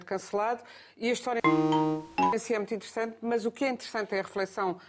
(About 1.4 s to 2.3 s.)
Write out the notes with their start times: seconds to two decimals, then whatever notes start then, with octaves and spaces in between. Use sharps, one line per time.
1.44 D#3 E4
1.72 A#5
2.18 F#2 G#5 B5